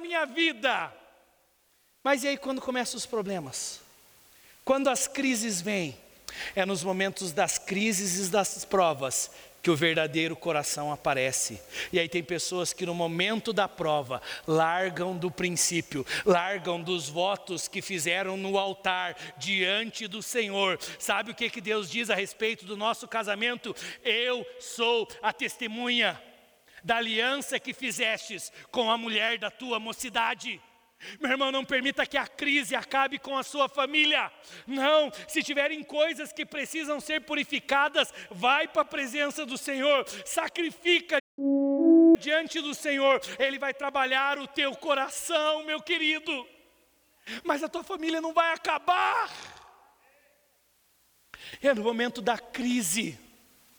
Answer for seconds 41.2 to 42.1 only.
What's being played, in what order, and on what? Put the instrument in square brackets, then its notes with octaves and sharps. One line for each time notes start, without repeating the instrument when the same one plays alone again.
[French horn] C#4
E4